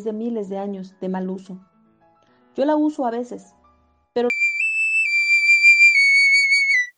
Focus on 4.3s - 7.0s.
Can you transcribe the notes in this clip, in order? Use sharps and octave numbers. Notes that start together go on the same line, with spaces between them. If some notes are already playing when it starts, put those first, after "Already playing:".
Already playing: D7
E7
D7
C#7
B6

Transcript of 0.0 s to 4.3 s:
de miles de años de mal uso. Yo la uso a veces, pero